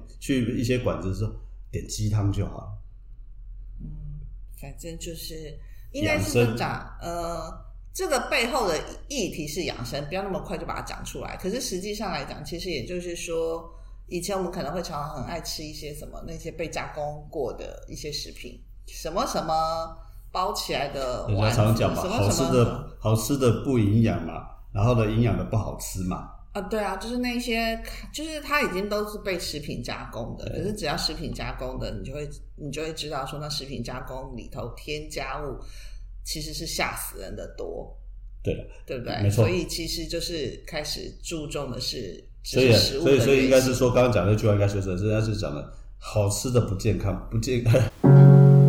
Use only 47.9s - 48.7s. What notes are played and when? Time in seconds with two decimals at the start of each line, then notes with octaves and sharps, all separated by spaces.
48.04 C#3 F#3 C#4